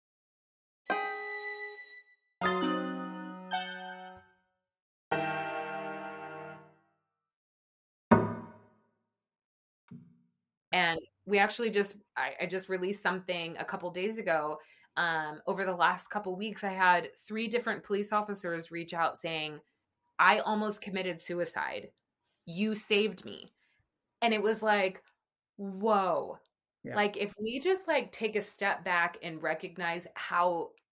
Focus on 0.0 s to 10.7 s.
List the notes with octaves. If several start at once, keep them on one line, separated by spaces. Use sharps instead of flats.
G#4 G5 B6
F#3 F5 C6 D#6 A6
C4 D#4 F#6
F#5 A5 G6
G2 D#3 E4 G5 G6 A#6
A2 A3 D#4 F#4 B4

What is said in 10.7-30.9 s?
And we actually just, I, I just released something a couple days ago. Um, over the last couple weeks, I had three different police officers reach out saying, I almost committed suicide. You saved me. And it was like, whoa. Yeah. Like if we just like take a step back and recognize how